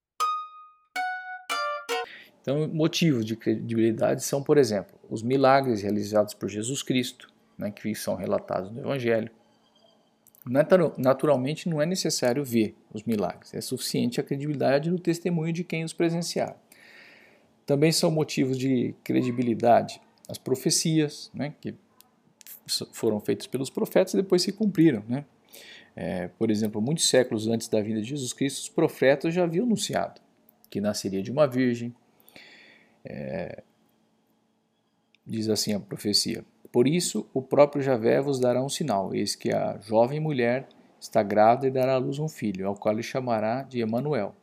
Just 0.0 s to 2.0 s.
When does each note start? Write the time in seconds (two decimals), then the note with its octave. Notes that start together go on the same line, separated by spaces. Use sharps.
0.20 D#6
0.96 F#5
1.50 D5 F5
1.89 A#4 C5 F#5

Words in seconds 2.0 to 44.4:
Então, motivos de credibilidade são, por exemplo, os milagres realizados por Jesus Cristo, né, que são relatados no Evangelho. Naturalmente, não é necessário ver os milagres, é suficiente a credibilidade no testemunho de quem os presenciar. Também são motivos de credibilidade as profecias, né, que foram feitas pelos profetas e depois se cumpriram. Né? É, por exemplo, muitos séculos antes da vinda de Jesus Cristo, os profetas já haviam anunciado que nasceria de uma virgem. É, diz assim a profecia: Por isso o próprio Javé vos dará um sinal: eis que a jovem mulher está grávida e dará à luz um filho, ao qual lhe chamará de Emanuel.